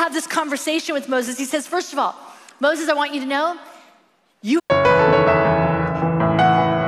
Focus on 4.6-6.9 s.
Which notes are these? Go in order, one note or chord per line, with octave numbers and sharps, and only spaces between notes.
F#1 C#5
E2 B4
A4
D#3 C#5
E2 E5
E2
F#1
A1
E3
A2
E3 F#5
E3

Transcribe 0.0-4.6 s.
have this conversation with Moses. He says, First of all, Moses, I want you to know you